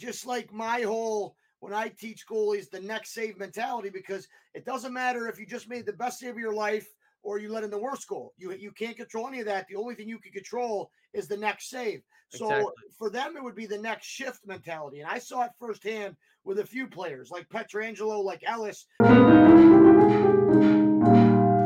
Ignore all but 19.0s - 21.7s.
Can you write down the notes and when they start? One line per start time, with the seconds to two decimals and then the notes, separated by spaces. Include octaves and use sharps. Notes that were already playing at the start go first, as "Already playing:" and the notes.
Already playing: A#2 G#3 A#4
19.09 B3
19.27 D#4
19.44 C#3 G#3 E4
19.57 E4
19.71 G4
19.84 G4
19.96 B2 G#3 G#4
20.23 G4
20.49 C#3 G#3 D#4
21.01 A#2 G3